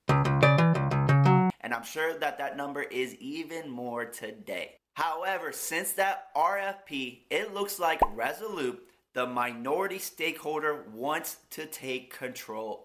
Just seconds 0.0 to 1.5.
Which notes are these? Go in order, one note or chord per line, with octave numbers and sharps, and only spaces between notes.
C#2
C#2
C#3 D5
E3
C#2
C#2
C#3
F#3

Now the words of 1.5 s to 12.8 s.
And I'm sure that that number is even more today. However, since that RFP, it looks like Resolute the minority stakeholder wants to take control